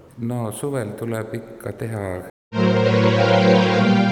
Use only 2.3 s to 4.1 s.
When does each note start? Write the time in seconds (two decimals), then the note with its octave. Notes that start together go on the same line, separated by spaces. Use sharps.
2.51 A2 F#3 A#4 C5
2.82 B4 C#5
3.13 F5 G5
3.75 A#2 G3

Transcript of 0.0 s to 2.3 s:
no suvel tuleb ikka teha